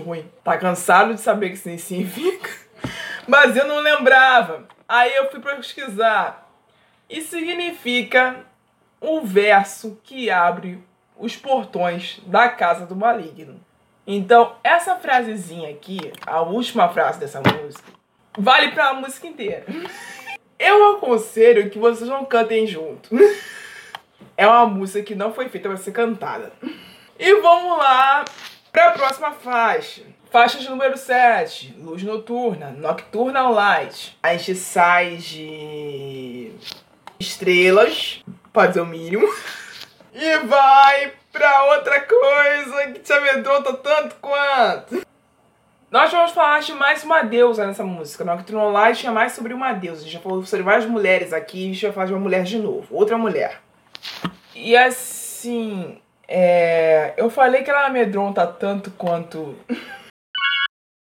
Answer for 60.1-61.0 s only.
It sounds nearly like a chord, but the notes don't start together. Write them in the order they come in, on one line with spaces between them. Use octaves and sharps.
F#6 C#6 F6 G#6